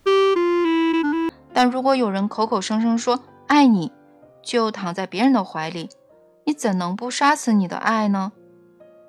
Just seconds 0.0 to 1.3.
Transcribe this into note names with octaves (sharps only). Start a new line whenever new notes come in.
G4
F4
E4
E4
D4
E4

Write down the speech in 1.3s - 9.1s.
但如果有人口口声声说爱你，却又躺在别人的怀里，你怎能不杀死你的爱呢？